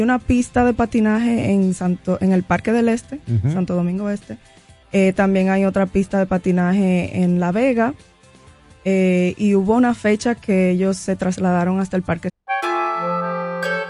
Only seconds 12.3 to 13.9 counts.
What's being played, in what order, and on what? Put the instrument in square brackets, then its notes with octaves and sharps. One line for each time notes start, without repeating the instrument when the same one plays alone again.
[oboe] C#5 [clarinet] G5
[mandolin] A3 G#5 D6 [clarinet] F4 [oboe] E5
[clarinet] F3
[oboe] G4
[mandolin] A4 C#5 G6